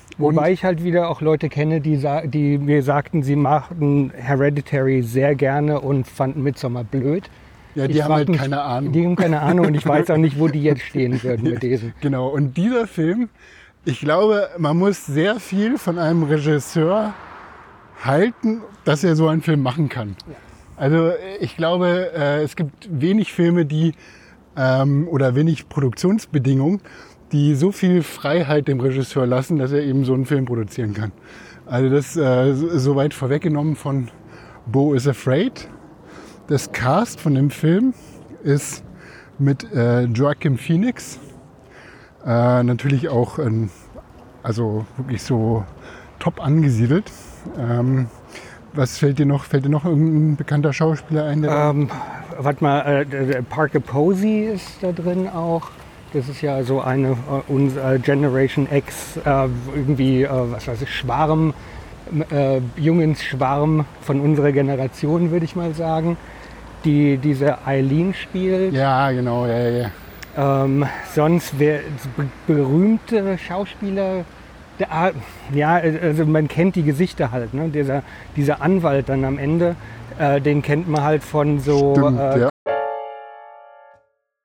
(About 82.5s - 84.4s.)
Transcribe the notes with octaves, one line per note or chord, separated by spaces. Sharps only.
A4 C#5 D5 F5 G#5 A5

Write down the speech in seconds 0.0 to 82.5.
Und Wobei ich halt wieder auch Leute kenne, die, die mir sagten, sie machten Hereditary sehr gerne und fanden Midsommar blöd. ja, die ich haben halt keine Ahnung. Die haben keine Ahnung und ich weiß auch nicht, wo die jetzt stehen würden mit diesem. Genau, und dieser Film, ich glaube, man muss sehr viel von einem Regisseur halten, dass er so einen Film machen kann. Also ich glaube, äh, es gibt wenig Filme, die ähm, oder wenig Produktionsbedingungen, die so viel Freiheit dem Regisseur lassen, dass er eben so einen Film produzieren kann. Also das äh, so- soweit vorweggenommen von Bo is Afraid. Das Cast von dem Film ist mit äh, Joaquin Phoenix, äh, natürlich auch ähm, also wirklich so top angesiedelt. Ähm, was fällt dir noch? Fällt dir noch irgendein bekannter Schauspieler ein? Der Ähm, warte mal, äh, Parker Posey ist da drin auch. Das ist ja so eine äh, unser Generation X, äh, irgendwie, äh, was weiß ich, Schwarm, äh, Jungensschwarm von unserer Generation, würde ich mal sagen. die diese Eileen spielt. Ja, genau, ja, ja. Ähm, sonst wer be berühmte Schauspieler, der, ah, ja, also man kennt die Gesichter halt. Ne? Dieser, dieser Anwalt dann am Ende, äh, den kennt man halt von so Stimmt, äh, ja.